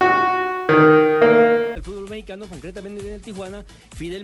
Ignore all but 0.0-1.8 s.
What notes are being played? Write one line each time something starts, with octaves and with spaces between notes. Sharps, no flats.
F#4
D#3
A#3